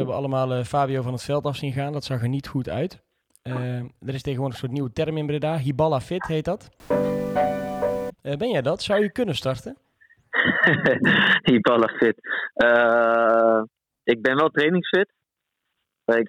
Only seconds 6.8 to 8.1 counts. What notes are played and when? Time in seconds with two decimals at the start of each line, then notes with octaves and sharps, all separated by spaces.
6.90 D3 G3 B3 B4 D5
7.36 D5 F#5
7.82 B4 D5